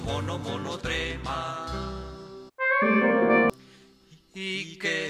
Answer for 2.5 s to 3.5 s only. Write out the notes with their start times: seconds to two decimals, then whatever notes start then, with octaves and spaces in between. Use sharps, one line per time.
2.60 C5
2.71 C#5
2.82 G3 A3 D5
3.02 A#3 C4
3.21 E4 F#4
3.29 D5